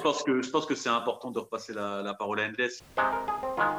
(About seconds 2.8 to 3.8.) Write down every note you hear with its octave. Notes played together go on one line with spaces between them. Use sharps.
C3 G#3 C5
A#4
G#4
C4
D#3 G#3 F4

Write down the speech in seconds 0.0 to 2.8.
pense que je pense que c'est important de repasser la, parole à Endless,